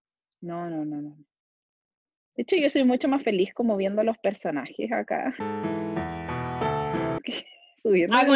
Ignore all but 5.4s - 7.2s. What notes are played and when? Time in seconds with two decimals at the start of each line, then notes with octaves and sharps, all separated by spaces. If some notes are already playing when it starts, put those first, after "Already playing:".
Already playing: G#2 A4
5.63 E3
5.96 E2
6.29 B2
6.61 D2 A4
6.93 C3 E3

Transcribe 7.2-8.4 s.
que subiendo. Ah, con